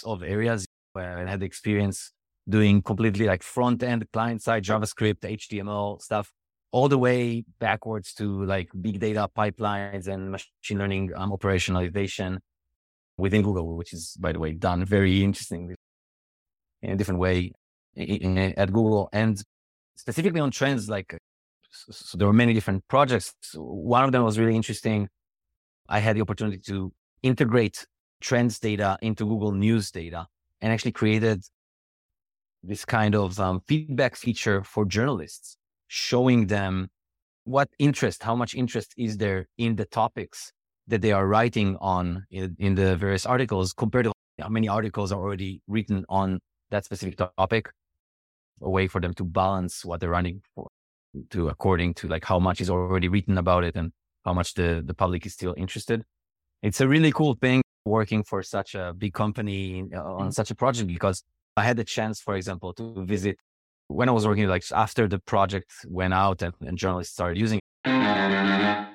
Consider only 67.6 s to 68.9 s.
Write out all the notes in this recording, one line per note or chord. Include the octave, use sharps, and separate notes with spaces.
C3
G#2
G2
G2
G2
G#2